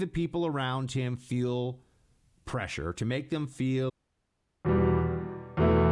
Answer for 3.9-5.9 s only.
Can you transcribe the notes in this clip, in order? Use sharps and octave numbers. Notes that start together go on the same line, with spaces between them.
E2 B2 G3
E2 B2 A3 E4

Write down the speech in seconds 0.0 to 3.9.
the people around him feel pressure, to make them feel